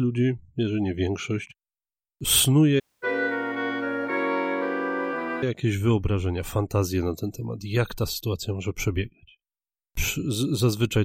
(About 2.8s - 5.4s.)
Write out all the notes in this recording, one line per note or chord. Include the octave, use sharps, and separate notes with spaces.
A#2 A#3 C#4 G4 B4
F#4 A#4
F#4 A#4
A#4 C#5
F#3 A#3 C#4 E4 A#4 C#5
G4 B4
E3 B3 E4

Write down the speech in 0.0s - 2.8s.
ludzi, jeżeli nie większość, snuje